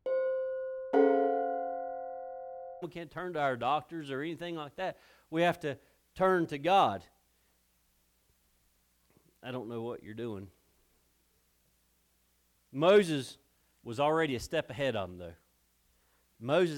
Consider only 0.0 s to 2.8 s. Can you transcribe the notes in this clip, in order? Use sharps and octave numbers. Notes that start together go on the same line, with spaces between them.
C5
C#4 G#4 A4 C5 F5 F#5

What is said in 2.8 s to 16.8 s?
We can't turn to our doctors or anything like that. We have to turn to God. I don't know what you're doing. Moses was already a step ahead of them, though. Moses